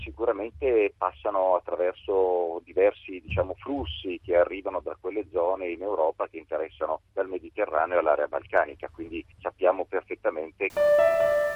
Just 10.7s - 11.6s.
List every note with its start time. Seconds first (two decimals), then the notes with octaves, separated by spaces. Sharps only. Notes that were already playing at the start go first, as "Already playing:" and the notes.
10.77 D5
10.99 E5
11.20 D5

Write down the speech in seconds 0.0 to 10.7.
sicuramente passano attraverso diversi diciamo, flussi che arrivano da quelle zone in Europa che interessano dal Mediterraneo all'area balcanica. Quindi sappiamo perfettamente